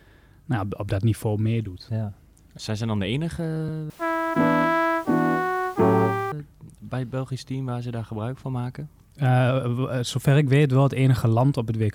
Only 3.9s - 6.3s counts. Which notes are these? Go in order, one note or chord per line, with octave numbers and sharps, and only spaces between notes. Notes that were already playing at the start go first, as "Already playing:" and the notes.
E4
E3 B3 D4 E4
E3 B3 D4 F#4
A2 F#3 A3 C#4 E4 G4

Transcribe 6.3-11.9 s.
bij het Belgisch team waar ze daar gebruik van maken? Uh, zover ik weet wel het enige land op het WK.